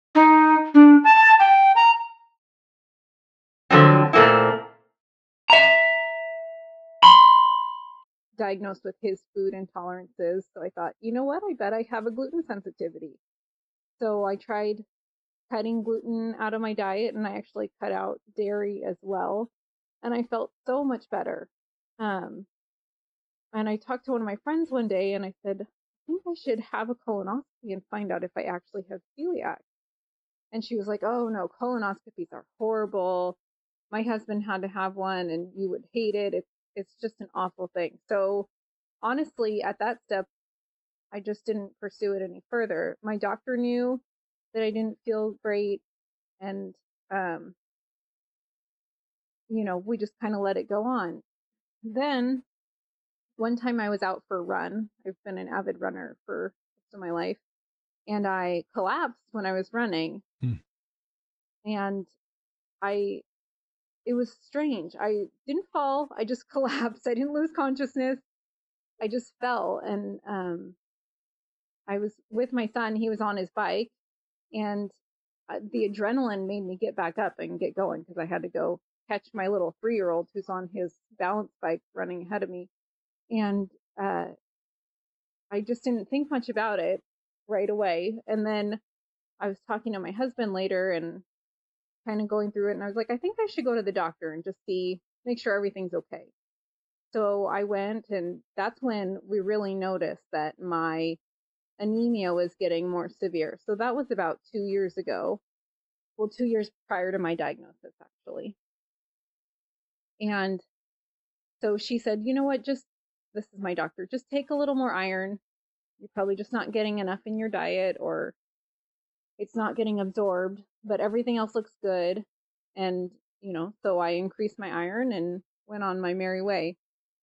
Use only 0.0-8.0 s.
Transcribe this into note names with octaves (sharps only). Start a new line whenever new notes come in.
D#4
D4
A5
G5
A#5
D3 F3 F#3 C4
A#2 A3 A#3 C4 E4
E5 A#5
B5 C6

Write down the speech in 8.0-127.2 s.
diagnosed with his food intolerances. So I thought, you know what? I bet I have a gluten sensitivity. So I tried cutting gluten out of my diet and I actually cut out dairy as well. And I felt so much better. Um, and I talked to one of my friends one day and I said, I think I should have a colonoscopy and find out if I actually have celiac. And she was like, Oh no, colonoscopies are horrible. My husband had to have one and you would hate it. It's it's just an awful thing. So honestly, at that step, I just didn't pursue it any further. My doctor knew that I didn't feel great and um you know, we just kind of let it go on. Then one time I was out for a run. I've been an avid runner for most of my life. And I collapsed when I was running. Hmm. And I, it was strange. I didn't fall. I just collapsed. I didn't lose consciousness. I just fell. And, um, I was with my son. He was on his bike and uh, the adrenaline made me get back up and get going because I had to go catch my little three year old who's on his balance bike running ahead of me. And uh, I just didn't think much about it right away. And then I was talking to my husband later and kind of going through it. And I was like, I think I should go to the doctor and just see, make sure everything's okay. So I went, and that's when we really noticed that my anemia was getting more severe. So that was about two years ago. Well, two years prior to my diagnosis, actually. And so she said, you know what, just, this is my doctor, just take a little more iron. You're probably just not getting enough in your diet or it's not getting absorbed, but everything else looks good. And, you know, so I increased my iron and went on my merry way.